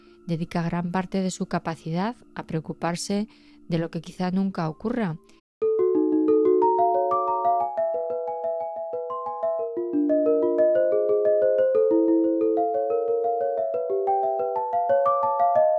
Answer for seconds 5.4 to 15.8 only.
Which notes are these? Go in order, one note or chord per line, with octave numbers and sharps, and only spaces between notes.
A4
F#4
D#4
D#4
A4
F#4
A#5
F5
C#5
D6
A#5
F5
G#5
E5
B4
B4
G#5
E5
G#5
E5
B4
C6
G#5
E5
A#4
F4
D4
D#5
A#4
F4
D#5
C5
G#4
G#4
D#5
C5
C5
A4
E4
E4
C5
A4
F5
C#5
A#4
A#4
F5
C#5
E5
B4
G4
G5
E5
B4
A5
F5
C#5
D6
A5
F5
D#5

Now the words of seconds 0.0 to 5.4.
dedica gran parte de su capacidad a preocuparse de lo que quizá nunca ocurra